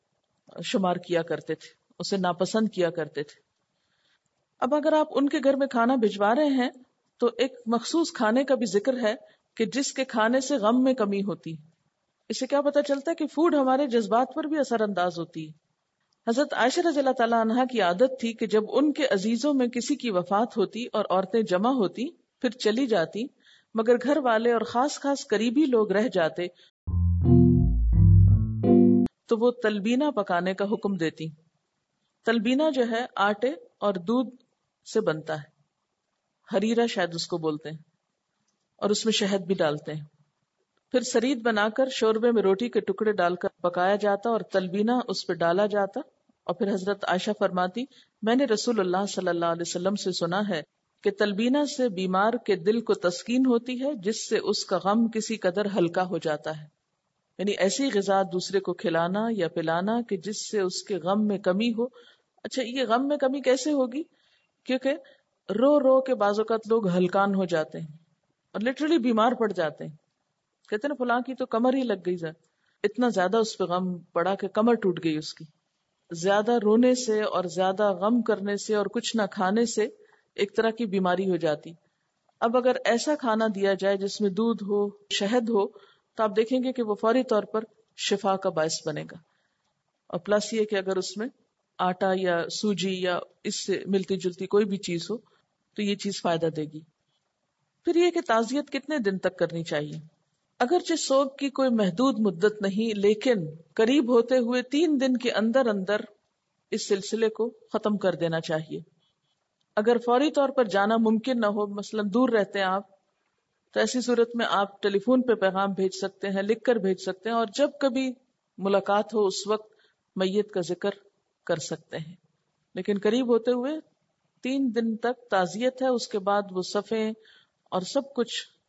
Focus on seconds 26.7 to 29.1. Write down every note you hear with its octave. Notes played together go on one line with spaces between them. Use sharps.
F2
C3 F3 B3 F4
A1
G2 E3
A2
G3 B3 F4